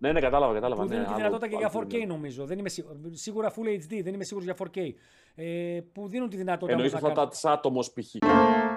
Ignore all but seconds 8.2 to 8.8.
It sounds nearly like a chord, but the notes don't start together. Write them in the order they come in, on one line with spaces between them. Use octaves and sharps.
A3 C5 A#3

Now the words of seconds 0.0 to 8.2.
Ναι, ναι, κατάλαβα. κατάλαβα που δίνουν ναι, τη δυνατότητα και για 4K, νομίζω. Δεν είμαι σίγουρα Full HD, δεν είμαι σίγουρος για 4K. Ε, που δίνουν τη δυνατότητα. Εννοείς αυτά τη άτομος π.χ.